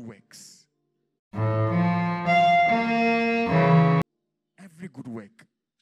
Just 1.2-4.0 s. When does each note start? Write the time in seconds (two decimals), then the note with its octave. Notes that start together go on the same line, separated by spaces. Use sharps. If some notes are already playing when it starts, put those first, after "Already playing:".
1.34 A2
1.70 F3
2.27 F5
2.69 A#3
3.48 C#3 E3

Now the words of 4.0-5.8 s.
Every good work.